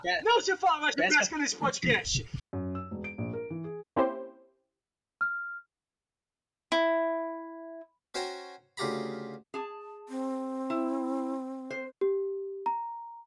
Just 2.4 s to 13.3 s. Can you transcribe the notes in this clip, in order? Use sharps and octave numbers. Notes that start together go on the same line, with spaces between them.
F#2
E6
E1
D7
A#1
A#4
E3
G#4
A#3 C4 C#4 E4 G4 C5
F6
E4
C#4 F#4 C5 G5 G#5 A#5
D2 C#3 F4 G4 A#5 B5
G#4 A5
C4
E4
C5
G4
A#5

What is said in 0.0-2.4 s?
quer- Não se fala mais de Pesca- pesca, nesse podcast!